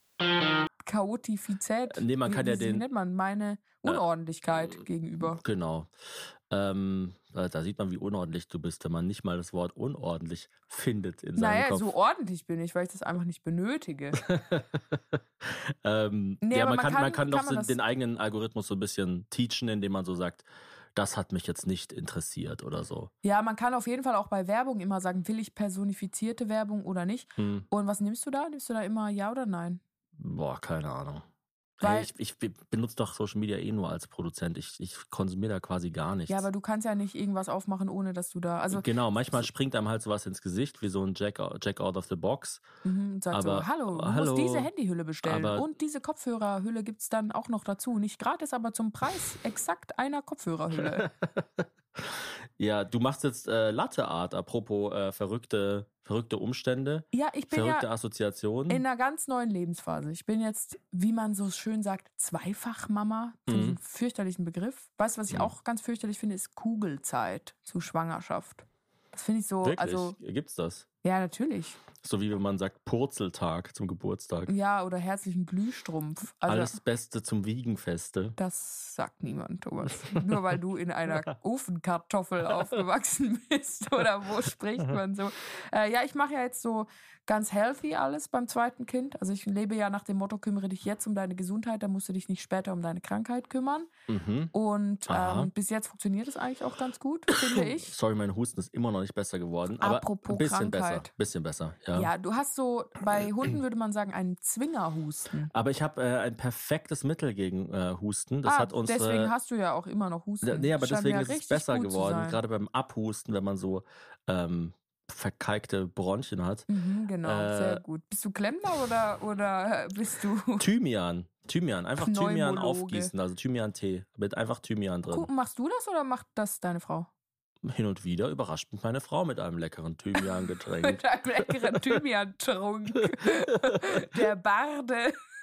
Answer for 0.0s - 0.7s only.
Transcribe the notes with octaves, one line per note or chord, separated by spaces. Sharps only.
F3
D#3